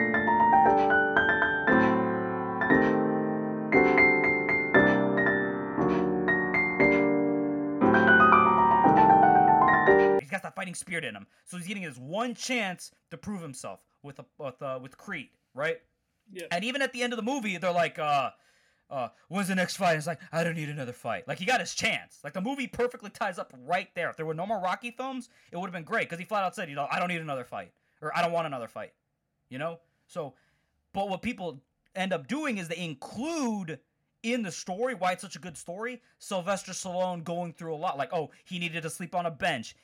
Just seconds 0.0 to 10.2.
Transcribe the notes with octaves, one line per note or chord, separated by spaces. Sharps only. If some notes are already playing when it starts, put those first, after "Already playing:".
Already playing: A#2 A3 D4 A#6 C7
A6
A#5
A#5
G5
G3 D4 A4 G5
F#6
G6
A6
G6
A2 F#3 A3 C4 A6
A6
D#3 A3 C4 G4 A#6
D3 G3 C4 F#4 A4 C7
C7
C7
C7
C2 C3 G3 A#3 D4 A6
A#6
A6
D#2 D3 F#3
A#6
C7
D3 G3 A#3 D4 C7
A2 F#3 C4 G4
G6
F#6
D#6
D6
A#5
A#5
A#5
C2 C3 D#3 A3 G5
A5
G5
F#5
G5
A5
C6
A#6
A6
G3 D4 G4 A#4 A#6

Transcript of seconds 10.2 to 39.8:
He's got that fighting spirit in him. So he's getting his one chance to prove himself with a, with uh, with Creed, right? Yeah. And even at the end of the movie, they're like, uh, uh, when's the next fight? it's like, I don't need another fight. Like he got his chance. Like the movie perfectly ties up right there. If there were no more Rocky films, it would have been great because he flat out said, you know, I don't need another fight or I don't want another fight. You know. So, but what people end up doing is they include in the story, why it's such a good story, Sylvester Stallone going through a lot. Like, oh, he needed to sleep on a bench.